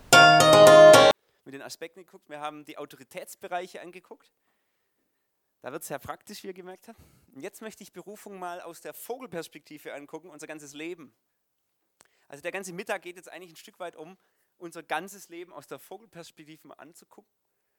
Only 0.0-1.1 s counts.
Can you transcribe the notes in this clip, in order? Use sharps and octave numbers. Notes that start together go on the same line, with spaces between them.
D#3 F5
D#5
G#3
F4
D#3 C#4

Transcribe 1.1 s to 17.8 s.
mit den Aspekten geguckt. Wir haben die Autoritätsbereiche angeguckt. Da wird es sehr praktisch, wie ihr gemerkt habt. Und jetzt möchte ich Berufung mal aus der Vogelperspektive angucken, unser ganzes Leben. Also der ganze Mittag geht jetzt eigentlich ein Stück weit um, unser ganzes Leben aus der Vogelperspektive mal anzugucken